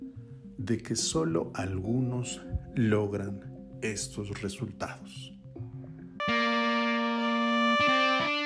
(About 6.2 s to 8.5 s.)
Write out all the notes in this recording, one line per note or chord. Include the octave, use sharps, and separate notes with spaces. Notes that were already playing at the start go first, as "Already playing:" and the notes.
Already playing: D5
A#3
D5
D4
C4
E4
D4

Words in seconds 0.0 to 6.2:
de que solo algunos logran estos resultados.